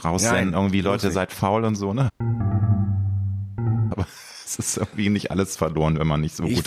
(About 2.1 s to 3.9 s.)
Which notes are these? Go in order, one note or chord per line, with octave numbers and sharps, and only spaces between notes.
A#2
G2
A2
G2
A#2
A2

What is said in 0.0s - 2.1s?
raussenden. Ja, irgendwie Leute seid faul faul und so, ne?